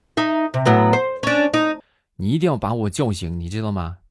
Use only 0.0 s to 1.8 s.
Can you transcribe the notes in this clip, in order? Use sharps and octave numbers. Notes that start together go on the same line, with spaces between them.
D#4 E5
C3
A2 F#3 B3
C5
C#4 D4
D#4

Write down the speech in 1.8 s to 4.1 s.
你一定要把我叫醒，你知道吗？